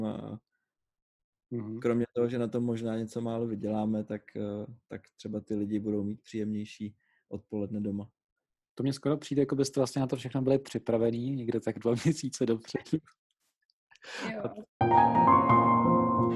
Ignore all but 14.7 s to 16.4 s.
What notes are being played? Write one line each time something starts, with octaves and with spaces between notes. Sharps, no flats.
A#2 G5
A#5
G#5
F3 C4 A#5
C6
C#6
A#2 C6
F3 C4
A#2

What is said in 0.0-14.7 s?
a mm-hmm. kromě toho, že na tom možná něco málo vyděláme, tak, eh, tak třeba ty lidi budou mít příjemnější odpoledne doma. To mě skoro přijde, jako byste vlastně na to všechno byli připravení, někde tak dva měsíce dopředu. Jo.